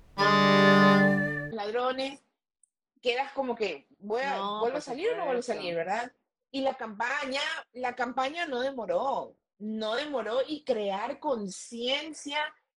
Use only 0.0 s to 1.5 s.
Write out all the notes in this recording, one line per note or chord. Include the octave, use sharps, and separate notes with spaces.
D3 G3 G#3 D5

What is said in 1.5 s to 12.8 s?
ladrones, quedas como que, voy a, ¿vuelvo a salir o no vuelvo a salir, verdad? Y la campaña, la campaña no demoró, no demoró y crear conciencia